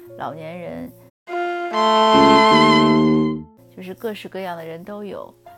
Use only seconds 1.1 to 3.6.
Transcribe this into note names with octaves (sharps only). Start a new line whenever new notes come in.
F4
A3 C6
C#2
D#2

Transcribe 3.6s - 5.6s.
就是各式各样的人都有，